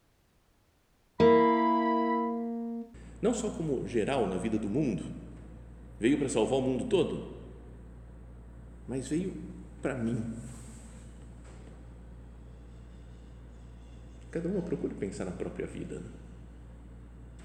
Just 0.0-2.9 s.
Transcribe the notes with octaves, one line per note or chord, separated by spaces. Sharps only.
A#3 E4 B5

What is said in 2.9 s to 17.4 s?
não só como geral na vida do mundo, veio para salvar o mundo todo, mas veio para mim. Cada uma procure pensar na própria vida, né?